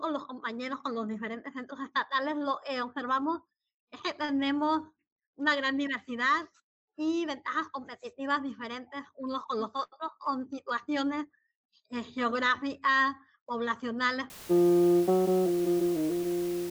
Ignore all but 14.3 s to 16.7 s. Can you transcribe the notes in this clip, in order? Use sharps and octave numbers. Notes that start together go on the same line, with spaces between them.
F3
F#3
F#3
F3
F3
F3
D#3
F3
F3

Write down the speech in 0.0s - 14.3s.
con los compañeros, con los diferentes centros estatales, lo que observamos es que tenemos una gran diversidad y ventajas competitivas diferentes unos con los otros, con situaciones eh, geográficas, poblacionales,